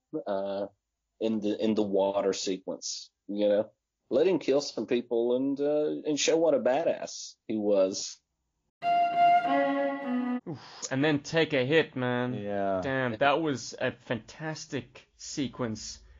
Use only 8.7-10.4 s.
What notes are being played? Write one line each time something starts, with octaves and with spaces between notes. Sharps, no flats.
F5
F5
C#4
B3